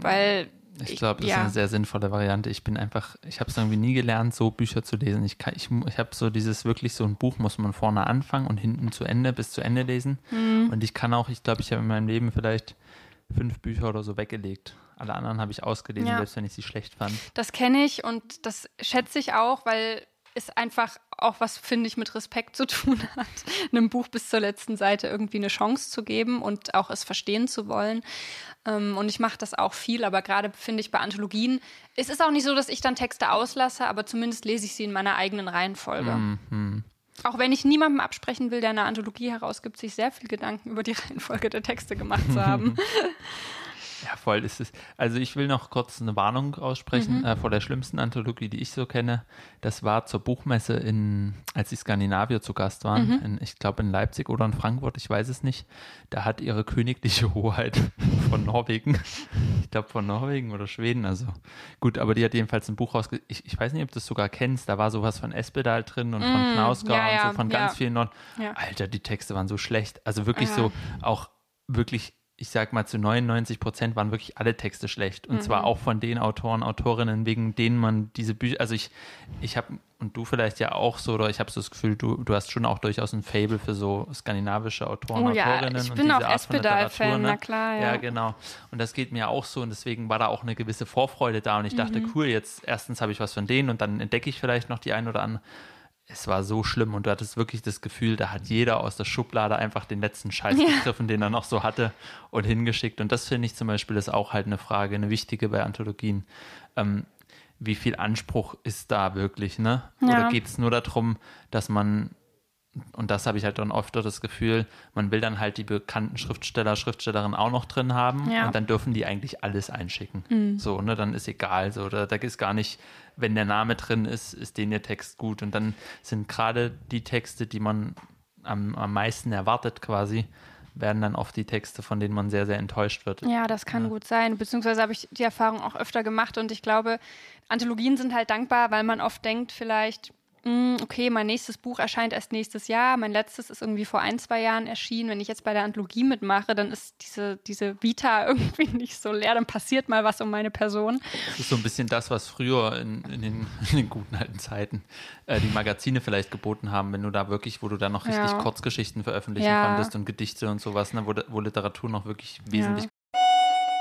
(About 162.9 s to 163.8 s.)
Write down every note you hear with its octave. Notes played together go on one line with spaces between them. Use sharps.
F#5